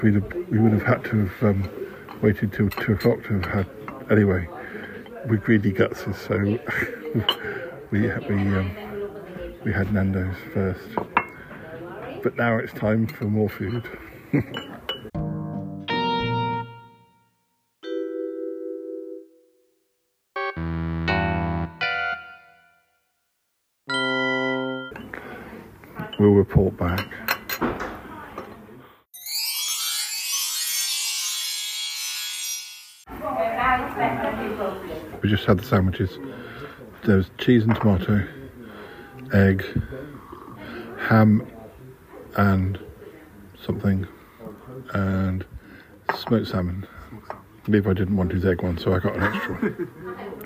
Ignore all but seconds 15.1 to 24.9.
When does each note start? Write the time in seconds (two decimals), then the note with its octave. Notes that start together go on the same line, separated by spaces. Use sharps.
15.15 G#1 F#2 D#3 C#4
15.53 G2
15.90 F1 F#3 B3 A#4
16.20 A#2
17.83 E4 F#4 G4 B4
20.36 G4 C#5
20.57 E2
21.08 G2 F#4
21.81 B4 D5 F5 F#5
23.90 C3 B5 F6 G7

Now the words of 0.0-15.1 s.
we'd have, we would have had to have um, waited till two o'clock to have had. Anyway, we're greedy gutses, so we we um, we had Nando's first. But now it's time for more food.